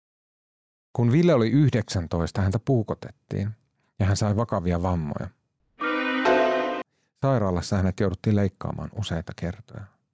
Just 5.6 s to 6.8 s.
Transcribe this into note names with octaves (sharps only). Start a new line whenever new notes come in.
C4 D#4 B4 D6 F6
D3 F3 F#4 C5 E5 F5